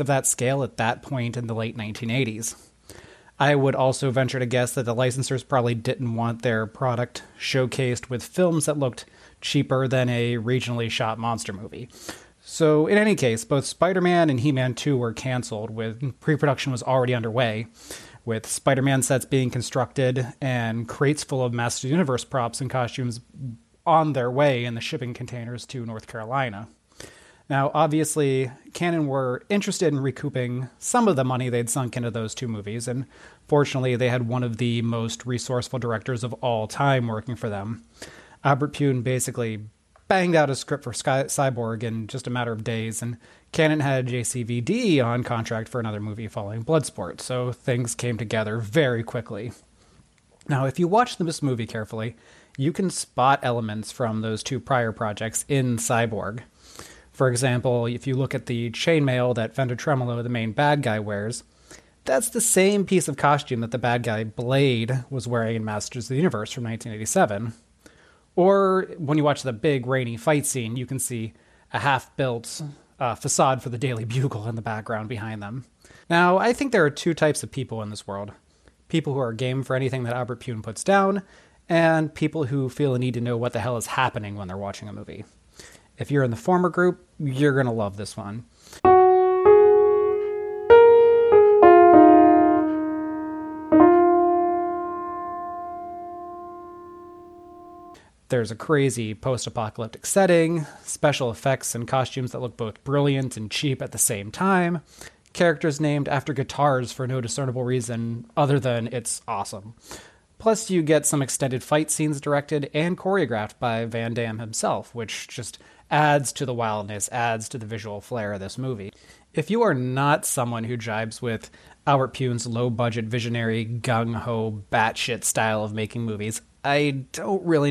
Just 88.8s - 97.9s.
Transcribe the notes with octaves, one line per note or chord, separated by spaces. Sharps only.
F#4
G#4
A#4
G#4
F4
D#4
D#4
F4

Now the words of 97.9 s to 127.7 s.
There's a crazy post apocalyptic setting, special effects and costumes that look both brilliant and cheap at the same time, characters named after guitars for no discernible reason other than it's awesome. Plus, you get some extended fight scenes directed and choreographed by Van Damme himself, which just adds to the wildness, adds to the visual flair of this movie. If you are not someone who jibes with Albert Pyun's low budget, visionary, gung ho, batshit style of making movies, I don't really